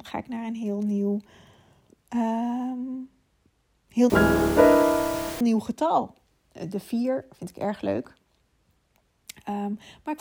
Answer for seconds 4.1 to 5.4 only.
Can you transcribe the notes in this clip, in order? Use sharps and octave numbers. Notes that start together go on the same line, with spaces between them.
D1 E3 G#3 F6 G#6
D4 E4 A#4 B4 D#5 E5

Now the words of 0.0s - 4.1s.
ga ik naar een heel nieuw, um, heel